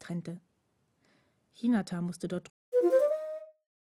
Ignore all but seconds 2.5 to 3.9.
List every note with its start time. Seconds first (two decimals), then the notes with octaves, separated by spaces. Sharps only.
2.73 B4
2.82 F4
2.91 C5
3.00 D5
3.09 D#5